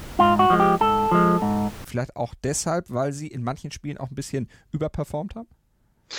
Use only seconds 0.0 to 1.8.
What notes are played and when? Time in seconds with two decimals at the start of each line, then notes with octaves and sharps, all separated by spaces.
0.19 G#2 F4
0.39 F#4
0.50 F3 G#3
0.60 G4
0.81 G#2 A4
1.11 F3 G#3
1.42 G#2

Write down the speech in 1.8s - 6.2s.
Vielleicht auch deshalb, weil sie in manchen Spielen auch ein bisschen überperformt haben?